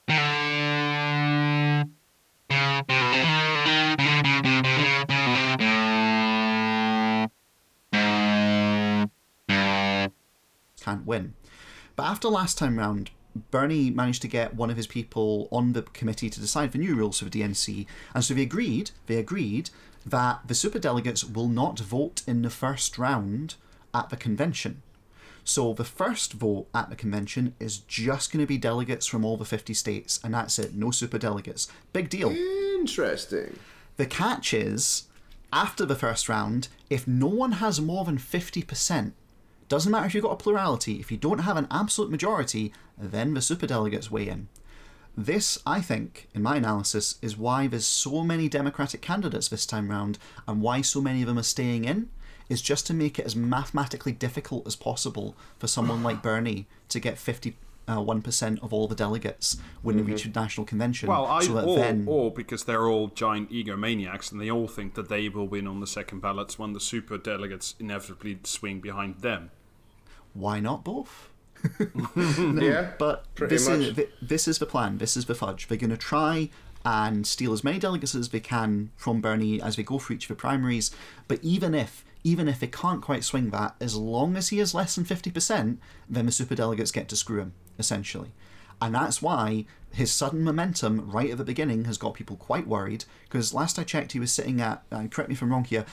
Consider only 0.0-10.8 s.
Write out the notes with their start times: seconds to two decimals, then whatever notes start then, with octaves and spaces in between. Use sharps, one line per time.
0.09 D#3
0.18 D3
2.50 C#3
2.89 C3
3.01 B2
3.12 C3
3.22 E3
3.28 D#3
3.55 D3
3.66 D#3
3.99 C#3
4.05 D3
4.24 C#3
4.45 C3
4.64 C3
4.77 D3
4.83 C#3
5.09 C#3
5.26 B2
5.35 C3
5.61 A2
7.93 G#2
9.49 G2